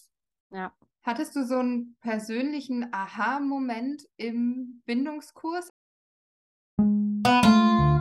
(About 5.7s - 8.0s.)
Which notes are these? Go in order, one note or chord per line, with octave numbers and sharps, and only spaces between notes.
G#3
B3
G#3 A3 F4
D2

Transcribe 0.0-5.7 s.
Ja. Hattest du so einen persönlichen Aha-Moment im Bindungskurs?